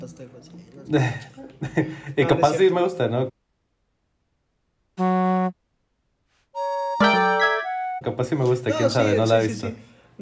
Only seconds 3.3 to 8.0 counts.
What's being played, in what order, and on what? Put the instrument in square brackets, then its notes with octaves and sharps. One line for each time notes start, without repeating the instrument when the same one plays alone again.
[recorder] F#3
[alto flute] C#5 [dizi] A#5
[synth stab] G#3 A#4 E5 [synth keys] D5 G5 [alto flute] A5
[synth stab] F#3 [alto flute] A4
[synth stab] E5 G#6 B6
[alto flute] F#5